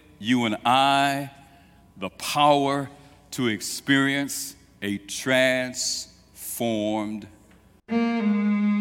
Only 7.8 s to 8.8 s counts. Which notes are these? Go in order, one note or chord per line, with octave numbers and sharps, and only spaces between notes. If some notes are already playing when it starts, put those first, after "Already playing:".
A#3
G#3